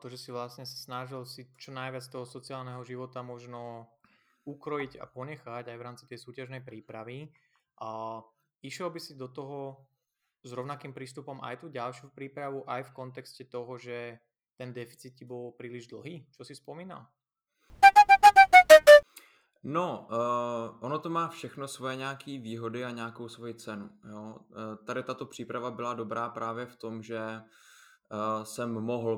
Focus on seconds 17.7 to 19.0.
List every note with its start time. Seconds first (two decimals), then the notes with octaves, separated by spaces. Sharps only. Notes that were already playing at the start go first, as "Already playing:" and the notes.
17.83 G5
17.96 G#5
18.09 G5
18.23 G#5
18.36 G5
18.53 F#5
18.70 D#5
18.87 D5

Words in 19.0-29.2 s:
No, uh, ono to má všechno svoje nějaké výhody a nějakou svoji cenu. Jo? Uh, tady tato příprava byla dobrá právě v tom, že uh, jsem mohl